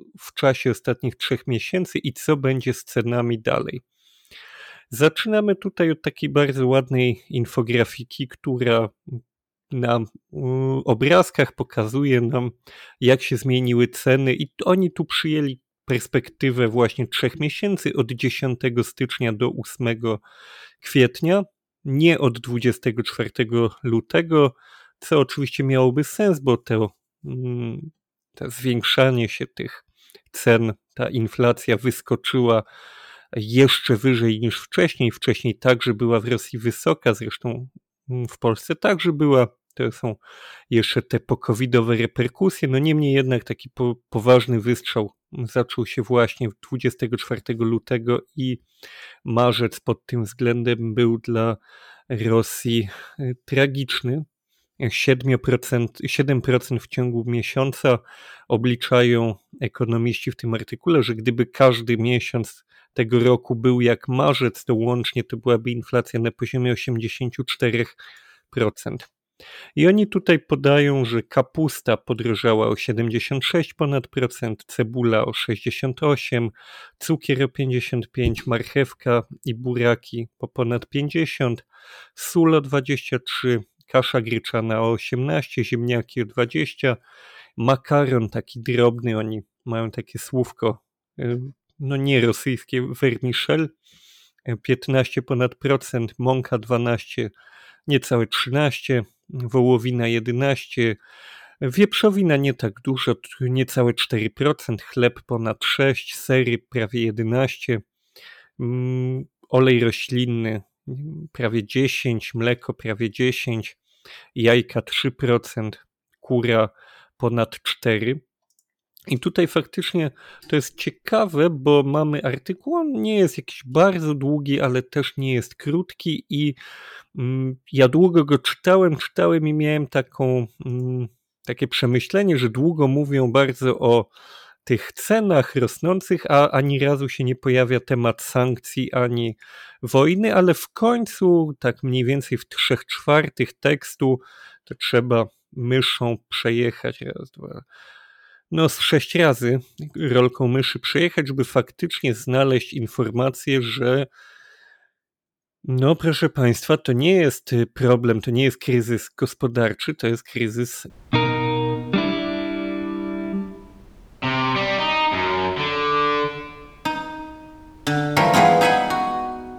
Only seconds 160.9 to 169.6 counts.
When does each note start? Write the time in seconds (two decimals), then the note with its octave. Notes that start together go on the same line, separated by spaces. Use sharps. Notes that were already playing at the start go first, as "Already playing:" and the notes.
161.13 B2 D#4 A#4
161.93 G3 D4 E4
164.23 C3
164.56 G3
164.79 D#4
165.13 F#2
165.58 D3
166.85 D#4
167.87 D3
168.16 E3 F3 G3 A3 A#4
168.33 E3 G3 G#3 B3 F4
168.61 D#4 G#4 E5 F#5 G#5 B5
168.90 F#4